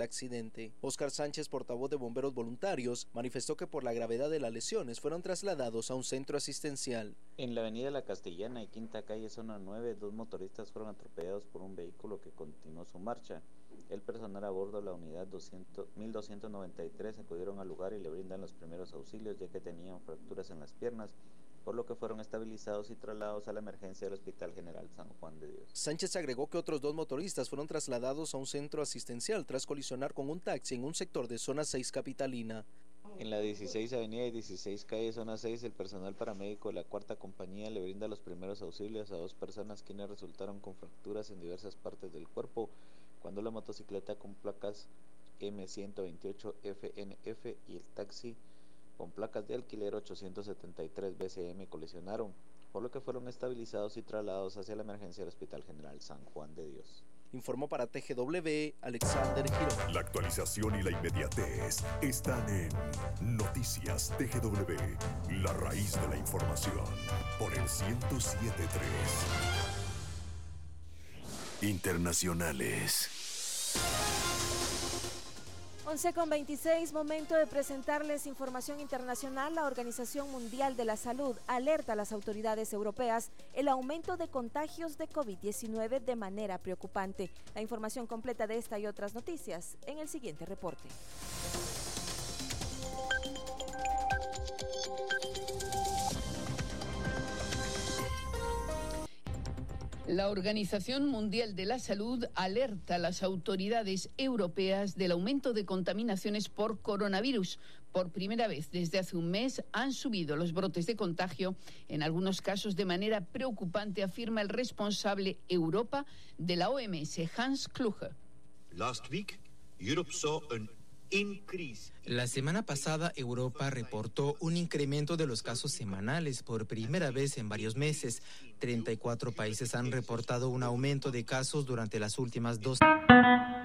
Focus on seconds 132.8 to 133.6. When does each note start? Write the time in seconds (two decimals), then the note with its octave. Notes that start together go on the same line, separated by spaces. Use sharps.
132.82 D#4
133.10 B3
133.23 B3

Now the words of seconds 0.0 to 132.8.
accidente. Oscar Sánchez, portavoz de bomberos voluntarios, manifestó que por la gravedad de las lesiones fueron trasladados a un centro asistencial. En la avenida La Castellana y Quinta Calle Zona 9, dos motoristas fueron atropellados por un vehículo que continuó su marcha. El personal a bordo de la unidad 200, 1293 acudieron al lugar y le brindan los primeros auxilios ya que tenían fracturas en las piernas por lo que fueron estabilizados y trasladados a la emergencia del Hospital General San Juan de Dios. Sánchez agregó que otros dos motoristas fueron trasladados a un centro asistencial tras colisionar con un taxi en un sector de zona 6 capitalina. En la 16 Avenida y 16 Calle Zona 6, el personal paramédico de la cuarta compañía le brinda los primeros auxilios a dos personas quienes resultaron con fracturas en diversas partes del cuerpo cuando la motocicleta con placas M128FNF y el taxi con placas de alquiler 873 BCM colisionaron, por lo que fueron estabilizados y trasladados hacia la emergencia del Hospital General San Juan de Dios. Informó para TGW Alexander Girón. La actualización y la inmediatez están en Noticias TGW, la raíz de la información, por el 1073. Internacionales. 11 con 26, momento de presentarles información internacional. La Organización Mundial de la Salud alerta a las autoridades europeas el aumento de contagios de COVID-19 de manera preocupante. La información completa de esta y otras noticias en el siguiente reporte. La Organización Mundial de la Salud alerta a las autoridades europeas del aumento de contaminaciones por coronavirus. Por primera vez desde hace un mes han subido los brotes de contagio, en algunos casos de manera preocupante, afirma el responsable Europa de la OMS, Hans Kluge. Last week, Europe saw an la semana pasada Europa reportó un incremento de los casos semanales por primera vez en varios meses. 34 países han reportado un aumento de casos durante las últimas dos